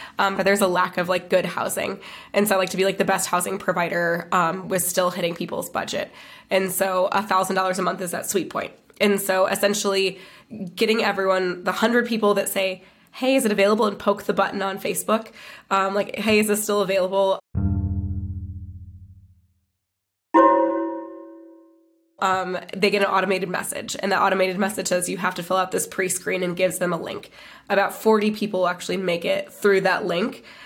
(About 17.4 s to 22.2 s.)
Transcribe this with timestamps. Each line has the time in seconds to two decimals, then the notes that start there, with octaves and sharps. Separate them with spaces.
17.55 E1 G2
20.34 E4 F#4 C5 C#5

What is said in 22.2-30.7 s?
Um, they get an automated message. And that automated message says you have to fill out this pre screen and gives them a link. About 40 people actually make it through that link.